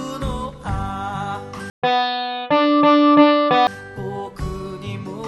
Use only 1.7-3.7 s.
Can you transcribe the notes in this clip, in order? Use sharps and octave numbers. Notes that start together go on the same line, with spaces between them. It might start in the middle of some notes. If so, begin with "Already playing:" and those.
B3
D4
D4
D4
B3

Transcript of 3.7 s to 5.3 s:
僕に向